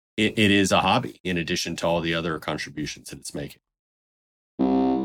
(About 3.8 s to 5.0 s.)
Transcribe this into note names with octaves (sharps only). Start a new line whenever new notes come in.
C2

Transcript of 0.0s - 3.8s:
it, it is a hobby in addition to all the other contributions that it's making.